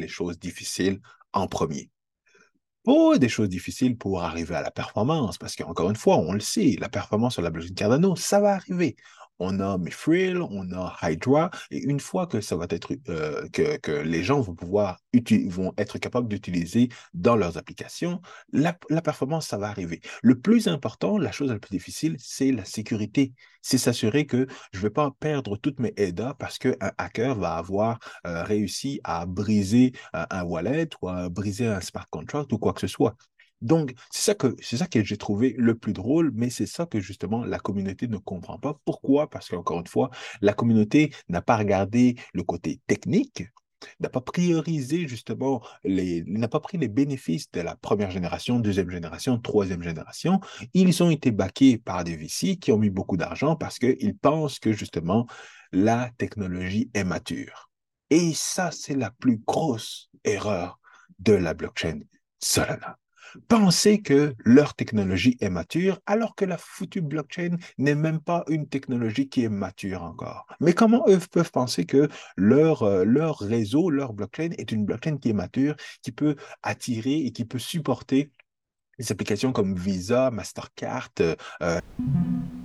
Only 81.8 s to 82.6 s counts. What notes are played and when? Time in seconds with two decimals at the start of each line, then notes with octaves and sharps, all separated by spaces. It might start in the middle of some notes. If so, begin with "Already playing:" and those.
81.99 B3
82.07 C#3
82.14 F3
82.22 B3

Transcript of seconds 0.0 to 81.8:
les choses difficiles en premier pour des choses difficiles pour arriver à la performance, parce qu'encore une fois, on le sait, la performance sur la blockchain Cardano, ça va arriver. On a Mithril, on a Hydra, et une fois que ça va être euh, que, les gens vont pouvoir être capables d'utiliser dans leurs applications, la, performance, ça va arriver. Le plus important, la chose la plus difficile, c'est la sécurité. C'est s'assurer que je ne vais pas perdre toutes mes ADA parce qu'un hacker va avoir euh, réussi à briser un wallet ou à briser un smart contract ou quoi que ce soit. Donc, c'est ça que, c'est ça que j'ai trouvé le plus drôle, mais c'est ça que justement la communauté ne comprend pas. Pourquoi? Parce qu'encore une fois, la communauté n'a pas regardé le côté technique, n'a pas priorisé justement les, n'a pas pris les bénéfices de la première génération, deuxième génération, troisième génération. Ils ont été baqués par des VC qui ont mis beaucoup d'argent parce qu'ils pensent que justement la technologie est mature. Et ça, c'est la plus grosse erreur de la blockchain Solana penser que leur technologie est mature alors que la foutue blockchain n'est même pas une technologie qui est mature encore. Mais comment eux peuvent penser que leur, euh, leur réseau, leur blockchain est une blockchain qui est mature, qui peut attirer et qui peut supporter des applications comme Visa, Mastercard, euh, euh,